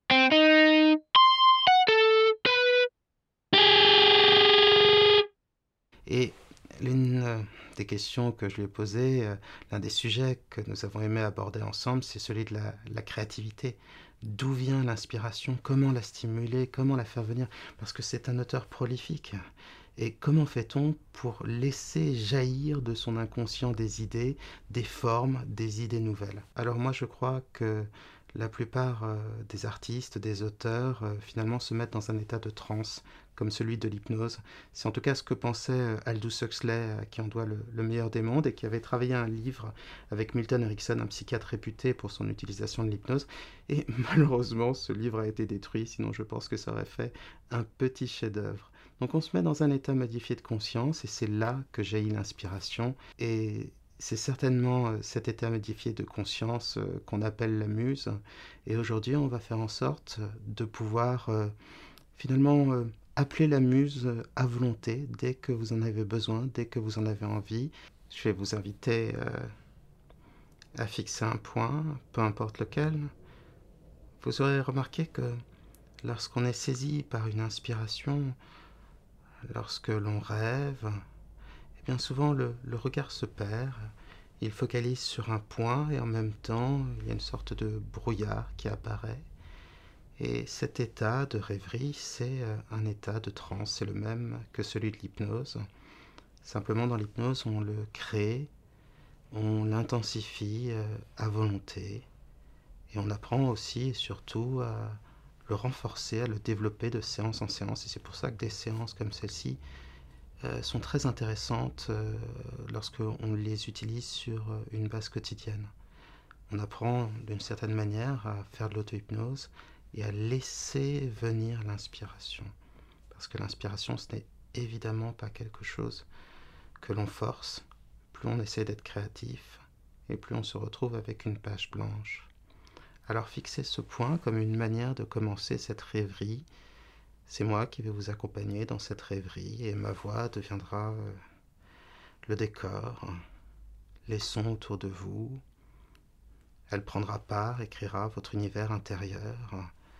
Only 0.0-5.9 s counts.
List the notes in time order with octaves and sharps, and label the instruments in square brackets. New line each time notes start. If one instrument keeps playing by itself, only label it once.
[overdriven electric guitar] C4
D#4
C6
F#5
A4
B4
[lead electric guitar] G4 G#4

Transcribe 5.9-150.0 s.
Et l'une des questions que je lui ai posées, euh, l'un des sujets que nous avons aimé aborder ensemble, c'est celui de la, créativité. D'où vient l'inspiration? Comment la stimuler? Comment la faire venir? Parce que c'est un auteur prolifique. Et comment fait-on pour laisser jaillir de son inconscient des idées, des formes, des idées nouvelles? Alors moi je crois que la plupart euh, des artistes, des auteurs, euh, finalement se mettent dans un état de transe, comme celui de l'hypnose. C'est en tout cas ce que pensait euh, Aldous Huxley, à qui on doit le, meilleur des mondes, et qui avait travaillé un livre avec Milton Erickson, un psychiatre réputé pour son utilisation de l'hypnose. Et malheureusement, ce livre a été détruit, sinon je pense que ça aurait fait un petit chef-d'œuvre. Donc on se met dans un état modifié de conscience, et c'est là que jaillit l'inspiration. Et c'est certainement euh, cet état modifié de conscience euh, qu'on appelle la muse. Et aujourd'hui, on va faire en sorte de pouvoir euh, finalement appeler la muse à volonté dès que vous en avez besoin, dès que vous en avez envie. Je vais vous inviter à fixer un point, peu importe lequel. Vous aurez remarqué que lorsqu'on est saisi par une inspiration, lorsque l'on rêve, bien souvent le, regard se perd, il focalise sur un point et en même temps il y a une sorte de brouillard qui apparaît. Et cet état de rêverie, c'est euh, un état de transe, c'est le même que celui de l'hypnose. Simplement dans l'hypnose, on le crée, on l'intensifie euh, à volonté, et on apprend aussi et surtout à le renforcer, à le développer de séance en séance. Et c'est pour ça que des séances comme celle-ci euh, sont très intéressantes lorsqu'on les utilise sur une base quotidienne. On apprend d'une certaine manière à faire de l'auto-hypnose et à laisser venir l'inspiration. Parce que l'inspiration, ce n'est évidemment pas quelque chose que l'on force. Plus on essaie d'être créatif, et plus on se retrouve avec une page blanche. Alors fixez ce point comme une manière de commencer cette rêverie c'est moi qui vais vous accompagner dans cette rêverie et ma voix deviendra euh, le décor, les sons autour de vous. Elle prendra part, écrira votre univers intérieur,